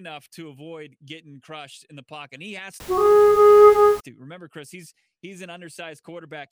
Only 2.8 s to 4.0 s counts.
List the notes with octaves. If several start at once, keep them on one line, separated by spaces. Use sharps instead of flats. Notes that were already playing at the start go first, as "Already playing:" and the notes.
F#4
G#4
G#4
G#4